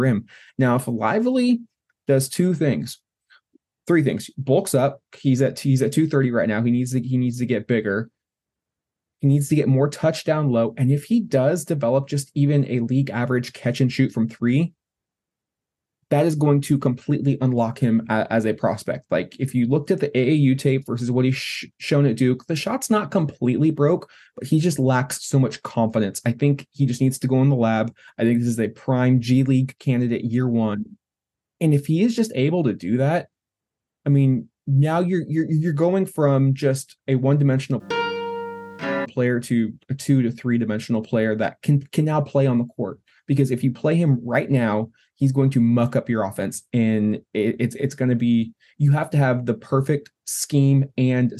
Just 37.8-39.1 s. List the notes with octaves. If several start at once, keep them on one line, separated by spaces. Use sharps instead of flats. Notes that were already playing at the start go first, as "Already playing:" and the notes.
Already playing: G2 F3
A#4
E2 C3 G3 C#4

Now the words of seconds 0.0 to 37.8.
rim. Now, if Lively does two things, three things: bulks up. He's at he's at 230 right now. He needs to he needs to get bigger. He needs to get more touchdown low. And if he does develop just even a league average catch and shoot from three, that is going to completely unlock him as a prospect. Like if you looked at the AAU tape versus what he's sh- shown at Duke, the shot's not completely broke, but he just lacks so much confidence. I think he just needs to go in the lab. I think this is a prime G League candidate year one. And if he is just able to do that, I mean, now you're you're you're going from just a one-dimensional